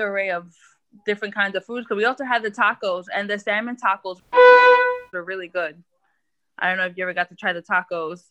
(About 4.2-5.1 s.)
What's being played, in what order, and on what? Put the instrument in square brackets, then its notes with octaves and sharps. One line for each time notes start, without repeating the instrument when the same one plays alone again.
[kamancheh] B4